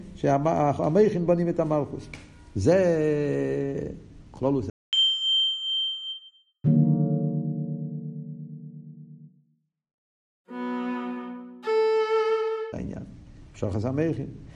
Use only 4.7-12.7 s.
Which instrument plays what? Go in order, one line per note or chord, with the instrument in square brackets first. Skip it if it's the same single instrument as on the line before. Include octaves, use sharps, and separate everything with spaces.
[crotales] G7
[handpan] D3 D#3 F#3 A#3
[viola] F#3 B3
A4